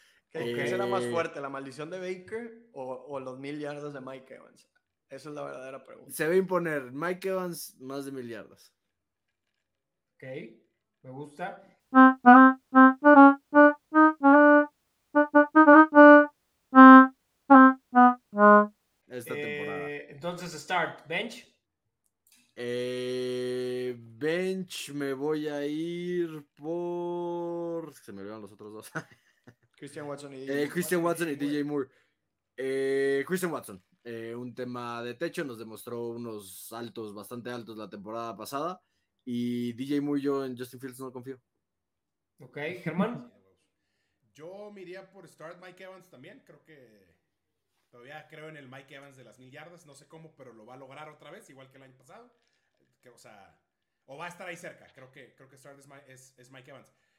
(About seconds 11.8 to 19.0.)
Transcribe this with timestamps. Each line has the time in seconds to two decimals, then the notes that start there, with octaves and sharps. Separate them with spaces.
11.95 C4
12.26 B3
12.35 C4
12.75 C4
13.04 D4
13.16 C#4
13.55 D4
13.94 D#4
14.23 C#4
14.35 D4
15.16 D4
15.35 D4
15.56 D#4
15.67 D4
15.75 D#4
15.95 D4
16.75 C4
17.50 C#4
17.55 C4
17.95 B3
18.35 G#3